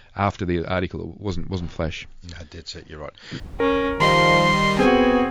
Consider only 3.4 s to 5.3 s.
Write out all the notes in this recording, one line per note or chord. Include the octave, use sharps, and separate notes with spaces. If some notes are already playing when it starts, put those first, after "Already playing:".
C#4 A#4
D#3 F3 G3 D#4 C6
B3 C4 F#4 G#4 G#5